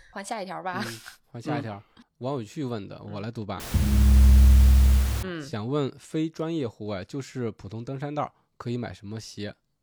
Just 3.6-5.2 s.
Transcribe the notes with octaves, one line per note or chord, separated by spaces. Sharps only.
C2 G#2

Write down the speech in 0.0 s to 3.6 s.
换下一条吧。嗯，换下一条，王有趣问的，我来读吧。